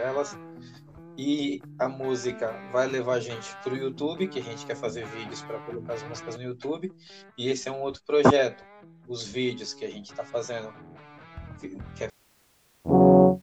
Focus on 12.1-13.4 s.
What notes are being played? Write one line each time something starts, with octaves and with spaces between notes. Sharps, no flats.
E2 C#3 F#3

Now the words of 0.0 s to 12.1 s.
elas. E a música vai levar a gente para o YouTube, que a gente quer fazer vídeos para colocar as músicas no YouTube. E esse é um outro projeto. Os vídeos que a gente está fazendo, quer